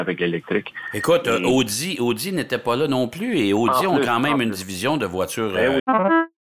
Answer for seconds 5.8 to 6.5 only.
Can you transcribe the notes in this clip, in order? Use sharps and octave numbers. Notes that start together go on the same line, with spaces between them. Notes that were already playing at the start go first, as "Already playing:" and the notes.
C4
A3
F#3
G3
E4